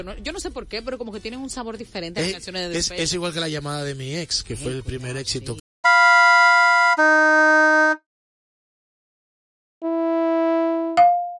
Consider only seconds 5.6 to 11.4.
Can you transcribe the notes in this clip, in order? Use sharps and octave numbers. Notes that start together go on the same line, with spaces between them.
F5 B5
D#4
E4
F5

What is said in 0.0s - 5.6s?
¿no? Yo no sé por qué, pero como que tienen un sabor diferente las Es, canciones de es- despecho. es igual que la llamada de mi ex, que fue el primer éxito sí.